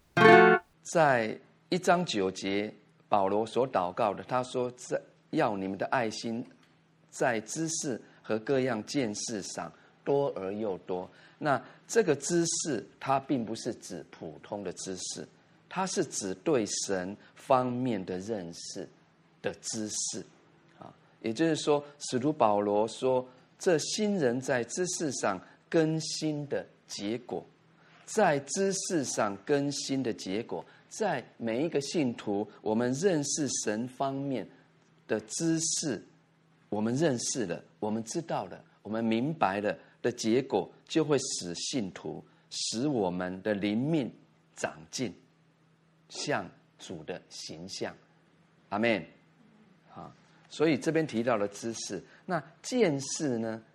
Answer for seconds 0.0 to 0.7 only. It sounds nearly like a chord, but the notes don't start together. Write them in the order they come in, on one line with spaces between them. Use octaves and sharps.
F3 A3 A4 F4 F#4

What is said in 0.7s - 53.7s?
在一章九节。保罗所祷告的，他说：“在要你们的爱心，在知识和各样见识上多而又多。那这个知识，它并不是指普通的知识，它是指对神方面的认识的知识啊。也就是说，使徒保罗说，这新人在知识上更新的结果，在知识上更新的结果。”在每一个信徒，我们认识神方面的知识，我们认识了，我们知道了，我们明白了的结果，就会使信徒，使我们的灵命长进，像主的形象。阿门。啊，所以这边提到了知识，那见识呢？